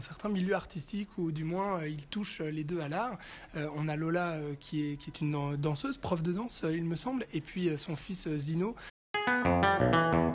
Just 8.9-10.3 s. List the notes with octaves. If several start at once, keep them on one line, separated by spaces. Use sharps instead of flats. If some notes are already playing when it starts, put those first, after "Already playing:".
G#4
B3
F2
G3
B1
E3
E2